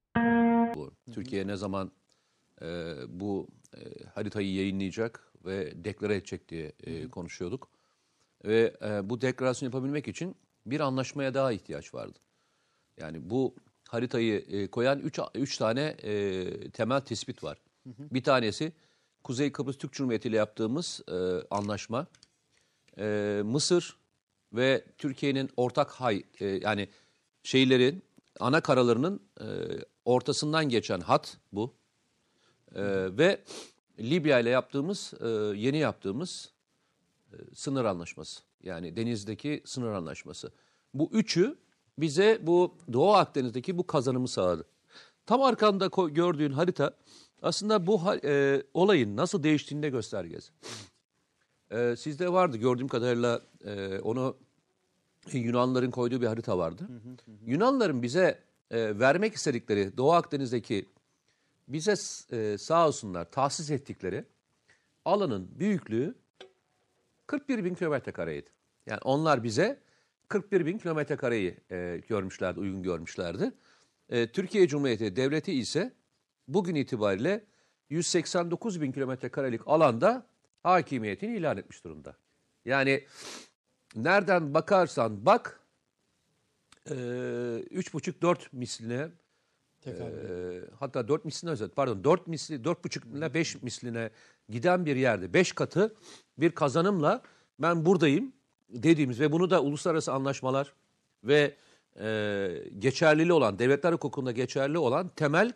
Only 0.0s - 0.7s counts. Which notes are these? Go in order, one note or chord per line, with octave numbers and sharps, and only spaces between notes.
A#3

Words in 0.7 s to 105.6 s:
bu. Türkiye ne zaman e, bu e, haritayı yayınlayacak ve deklare edecek diye e, konuşuyorduk. Ve e, bu deklarasyonu yapabilmek için bir anlaşmaya daha ihtiyaç vardı. Yani bu haritayı e, koyan üç, üç tane e, temel tespit var. Bir tanesi Kuzey Kıbrıs Türk Cumhuriyeti ile yaptığımız e, anlaşma. E, Mısır ve Türkiye'nin ortak hay e, yani şeylerin ana karalarının e, ortasından geçen hat bu. E, ve Libya ile yaptığımız e, yeni yaptığımız sınır anlaşması. Yani denizdeki sınır anlaşması. Bu üçü bize bu Doğu Akdeniz'deki bu kazanımı sağladı. Tam arkanda gördüğün harita aslında bu e, olayın nasıl değiştiğini de göstergesi. Ee, sizde vardı gördüğüm kadarıyla e, onu Yunanların koyduğu bir harita vardı. Yunanların bize e, vermek istedikleri Doğu Akdeniz'deki bize e, sağ olsunlar tahsis ettikleri alanın büyüklüğü 41 bin kilometre kareydi. Yani onlar bize 41 bin kilometre kareyi e, görmüşlerdi, uygun görmüşlerdi. E, Türkiye Cumhuriyeti Devleti ise bugün itibariyle 189 bin kilometre karelik alanda hakimiyetini ilan etmiş durumda. Yani nereden bakarsan bak e, 3,5-4 misline Tekabül. e, hatta 4 misline özet pardon 4 misli 4,5 ile 5 misline giden bir yerde 5 katı bir kazanımla ben buradayım dediğimiz ve bunu da uluslararası anlaşmalar ve e, geçerliliği olan devletler hukukunda geçerli olan temel